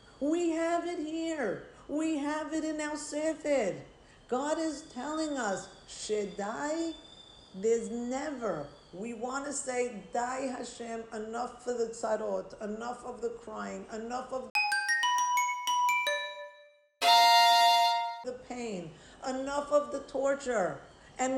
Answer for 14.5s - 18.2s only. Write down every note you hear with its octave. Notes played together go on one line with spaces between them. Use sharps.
G#5
G6
A#6
B5
B5
C#7
B5
D7
D5
F5 A#5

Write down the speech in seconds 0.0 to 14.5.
We have it here. We have it in our Sefer. God is telling us, Shedai, there's never. We want to say, Die Hashem, enough for the tzarot, enough of the crying, enough of